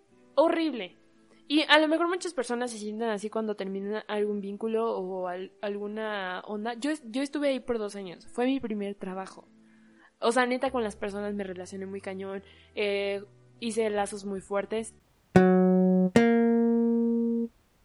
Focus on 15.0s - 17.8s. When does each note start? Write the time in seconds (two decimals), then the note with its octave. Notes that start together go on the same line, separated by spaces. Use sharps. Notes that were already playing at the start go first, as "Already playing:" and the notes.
15.36 F#3
16.16 A#3